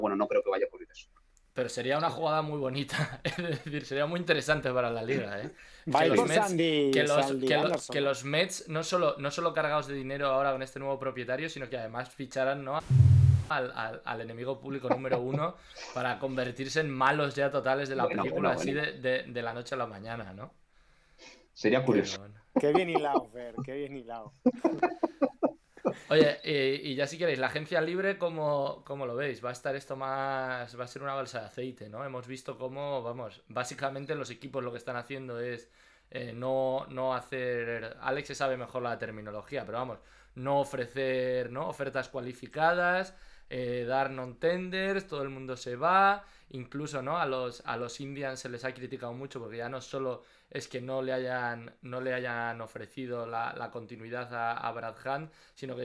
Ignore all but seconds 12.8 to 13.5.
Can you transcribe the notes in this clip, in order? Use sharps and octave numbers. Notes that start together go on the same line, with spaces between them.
F#2 A2 C3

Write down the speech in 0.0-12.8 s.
Bueno, no creo que vaya. Pero sería una jugada muy bonita, es decir, sería muy interesante para la liga. ¿eh? Que, los Mets, que, los, que, los, Mets, no solo, no solo cargados de dinero ahora con este nuevo propietario, sino que además ficharan ¿no?